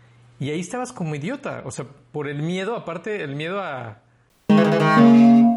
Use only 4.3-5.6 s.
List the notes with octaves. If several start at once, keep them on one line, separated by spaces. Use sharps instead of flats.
D#3 G#3
E3
D#3
E3
D#3
C#3 A#3